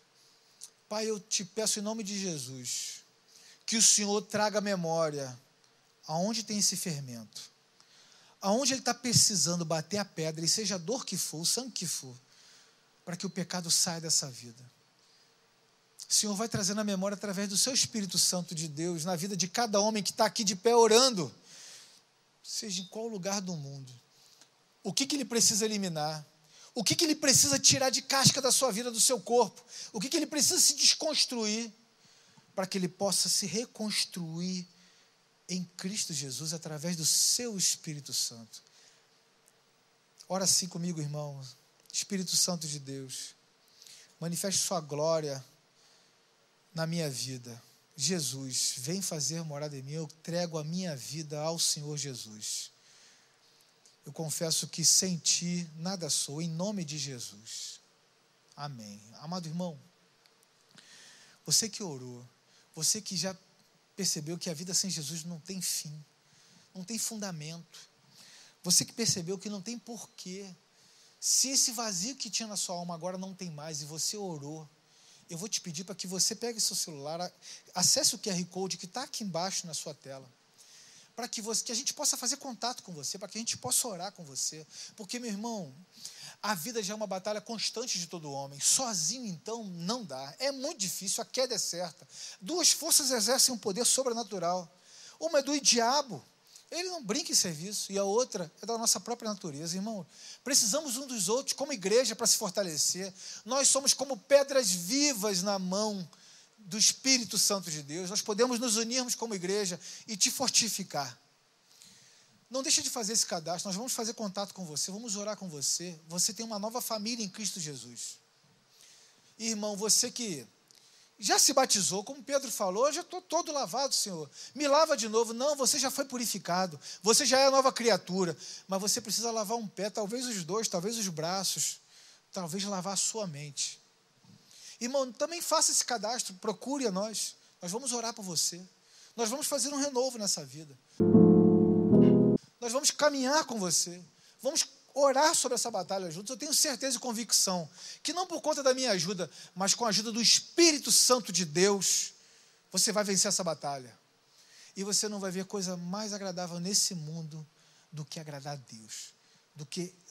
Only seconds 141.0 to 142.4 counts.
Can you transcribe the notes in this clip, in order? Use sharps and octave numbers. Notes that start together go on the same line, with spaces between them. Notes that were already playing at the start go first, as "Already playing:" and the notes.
Already playing: G#2 F3 A3
G#2 F3 A3
C3 F3 G#3 B3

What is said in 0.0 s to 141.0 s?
Pai, eu te peço em nome de Jesus, que o Senhor traga memória aonde tem esse fermento, aonde ele está precisando bater a pedra, e seja a dor que for, o sangue que for, para que o pecado saia dessa vida. O Senhor vai trazendo a memória através do seu Espírito Santo de Deus na vida de cada homem que está aqui de pé orando, seja em qual lugar do mundo. O que, que ele precisa eliminar? O que, que ele precisa tirar de casca da sua vida, do seu corpo? O que, que ele precisa se desconstruir para que ele possa se reconstruir em Cristo Jesus através do seu Espírito Santo? Ora assim comigo, irmão. Espírito Santo de Deus, manifeste Sua glória na minha vida. Jesus, vem fazer morada em mim, eu entrego a minha vida ao Senhor Jesus. Eu confesso que sem ti nada sou, em nome de Jesus. Amém. Amado irmão, você que orou, você que já percebeu que a vida sem Jesus não tem fim, não tem fundamento, você que percebeu que não tem porquê, se esse vazio que tinha na sua alma agora não tem mais e você orou, eu vou te pedir para que você pegue seu celular, acesse o QR Code que está aqui embaixo na sua tela, para que, que a gente possa fazer contato com você, para que a gente possa orar com você. Porque, meu irmão, a vida já é uma batalha constante de todo homem. Sozinho, então, não dá. É muito difícil, a queda é certa. Duas forças exercem um poder sobrenatural. Uma é do diabo, ele não brinca em serviço. E a outra é da nossa própria natureza, irmão. Precisamos um dos outros, como igreja, para se fortalecer. Nós somos como pedras vivas na mão do Espírito Santo de Deus. Nós podemos nos unirmos como igreja e te fortificar. Não deixe de fazer esse cadastro. Nós vamos fazer contato com você, vamos orar com você. Você tem uma nova família em Cristo Jesus. Irmão, você que já se batizou, como Pedro falou, já estou todo lavado, Senhor. Me lava de novo. Não, você já foi purificado. Você já é nova criatura. Mas você precisa lavar um pé, talvez os dois, talvez os braços, talvez lavar a sua mente. Irmão, também faça esse cadastro, procure a nós. Nós vamos orar por você. Nós vamos fazer um renovo nessa vida.